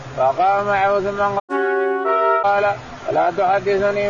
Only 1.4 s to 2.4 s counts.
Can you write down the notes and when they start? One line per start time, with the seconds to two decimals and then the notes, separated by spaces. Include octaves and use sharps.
1.50 C#4 F#4 G4
2.05 A#4 E5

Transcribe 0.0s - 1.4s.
فقام معه ثم